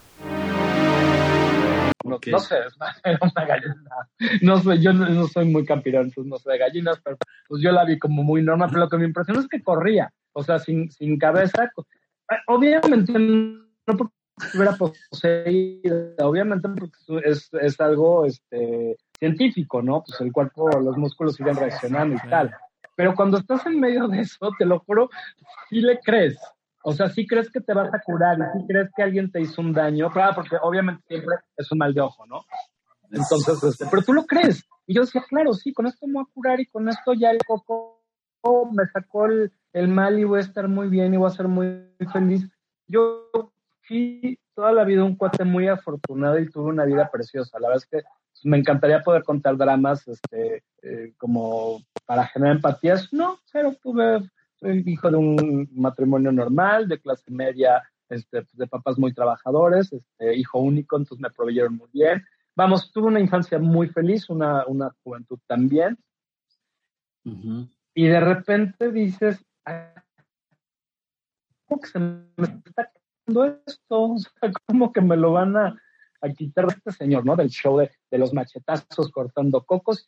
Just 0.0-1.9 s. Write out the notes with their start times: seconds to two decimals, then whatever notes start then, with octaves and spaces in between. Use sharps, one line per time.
0.16 F2 D3 G3 D#4
1.46 F2 C3 E3 G#3 D4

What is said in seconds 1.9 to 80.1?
no, sé, era una gallina. No sé, yo no, soy muy campirón, entonces no sé de gallinas, pero pues yo la vi como muy normal. Pero lo que me impresionó es que corría, o sea, sin, sin cabeza. Obviamente no porque estuviera poseída, obviamente porque es, es algo este, científico, ¿no? Pues el cuerpo, los músculos siguen reaccionando y tal. Pero cuando estás en medio de eso, te lo juro, sí le crees. O sea, si crees que te vas a curar y si crees que alguien te hizo un daño, claro, porque obviamente siempre es un mal de ojo, ¿no? Entonces, este, pero tú lo crees. Y yo decía, claro, sí, con esto me voy a curar y con esto ya el coco me sacó el mal y voy a estar muy bien y voy a ser muy feliz. Yo fui toda la vida un cuate muy afortunado y tuve una vida preciosa. La verdad es que me encantaría poder contar dramas este, eh, como para generar empatías. No, pero tuve, soy hijo de un matrimonio normal, de clase media, este, de papás muy trabajadores, este, hijo único, entonces me proveyeron muy bien. Vamos, tuve una infancia muy feliz, una, una juventud también. Y de repente dices, ¿cómo que se me está esto? O sea, ¿cómo que me lo van a, a quitar de este señor, ¿no? Del show de, de, los machetazos cortando cocos